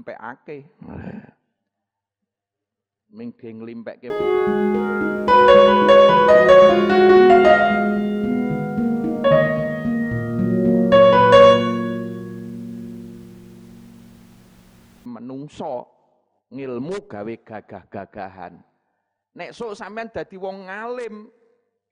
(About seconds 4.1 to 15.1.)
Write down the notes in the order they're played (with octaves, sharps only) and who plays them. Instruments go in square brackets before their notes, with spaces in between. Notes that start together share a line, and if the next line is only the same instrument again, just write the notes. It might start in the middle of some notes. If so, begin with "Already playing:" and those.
Already playing: [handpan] D#4 [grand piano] G#4
[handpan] F#4
G#3
A#4
D#4
[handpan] F#4 [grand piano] B4
[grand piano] C#5
[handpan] G#3
[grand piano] B4
[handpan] D#4
[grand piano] C#5
[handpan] F3 [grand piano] B4
[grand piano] D#5
[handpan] F#4
[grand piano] C#5
[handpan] G#3
[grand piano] F4
[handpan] G#3 [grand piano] F#4
[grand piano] F#4
[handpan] B3
[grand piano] F5
[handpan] F4 [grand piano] D#5
[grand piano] F5
[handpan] G#3
G#3
B3
D#3
A#3
D#4
[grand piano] C#5
[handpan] D#3 [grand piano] D#5
[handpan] D#3
A#3
A#2
F#3
A#3
[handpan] A#2 [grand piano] C#5
[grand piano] B4
[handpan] A#2
[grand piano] C#5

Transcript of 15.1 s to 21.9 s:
menungso ngilmu gawe gagah-gagahan. Nek sok sampean dadi wong ngalim